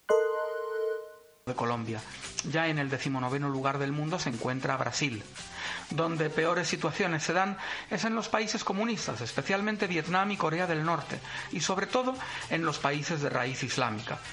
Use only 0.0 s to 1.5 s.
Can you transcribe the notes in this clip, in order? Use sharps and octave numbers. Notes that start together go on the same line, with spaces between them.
A4 A#4 D#5 C6 F#6